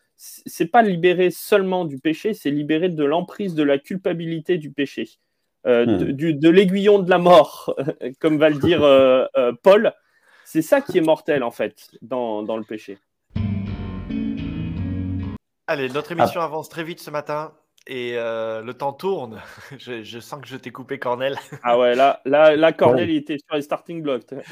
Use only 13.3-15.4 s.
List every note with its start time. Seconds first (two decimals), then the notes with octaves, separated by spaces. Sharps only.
13.35 G2 G3 A3 A#3
13.65 F#1 D2 G2
14.09 A3 C#4
14.37 G#1 E2 A2 D#3
14.76 F#2 A#3 C#4
15.19 A#1 G2 G#3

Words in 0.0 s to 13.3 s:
c'est pas libérer seulement du péché, c'est libérer de l'emprise de la culpabilité du péché, hmm. de, l'aiguillon de la mort, comme va le dire Paul. C'est ça qui est mortel en fait dans le péché.